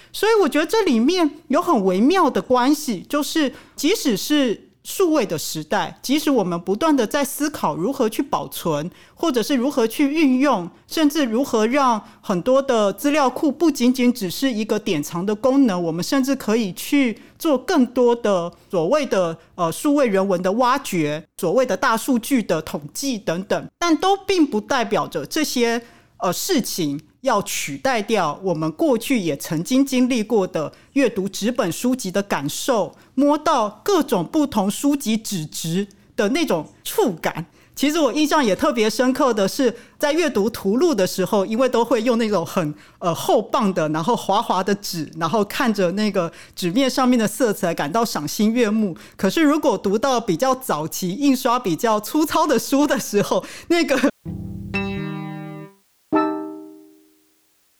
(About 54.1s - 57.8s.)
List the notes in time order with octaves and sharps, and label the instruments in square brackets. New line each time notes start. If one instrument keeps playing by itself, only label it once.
[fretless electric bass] D#1 G2 E3
[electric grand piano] G3 E7
[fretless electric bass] D#3
[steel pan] D#4 G4 A5 E6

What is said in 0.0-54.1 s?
所以，我觉得这里面有很微妙的关系，就是即使是。数位的时代，即使我们不断的在思考如何去保存，或者是如何去运用，甚至如何让很多的资料库不仅仅只是一个典藏的功能，我们甚至可以去做更多的所谓的呃数位人文的挖掘，所谓的大数据的统计等等，但都并不代表着这些呃事情。要取代掉我们过去也曾经经历过的阅读纸本书籍的感受，摸到各种不同书籍纸质的那种触感。其实我印象也特别深刻的是。在阅读图录的时候，因为都会用那种很呃厚棒的，然后滑滑的纸，然后看着那个纸面上面的色彩，感到赏心悦目。可是如果读到比较早期、印刷比较粗糙的书的时候，那个